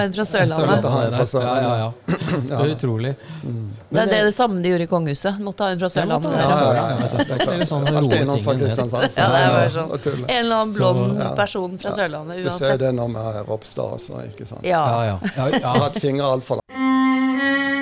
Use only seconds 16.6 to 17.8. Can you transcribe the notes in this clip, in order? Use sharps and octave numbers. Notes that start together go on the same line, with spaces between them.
C4
C#4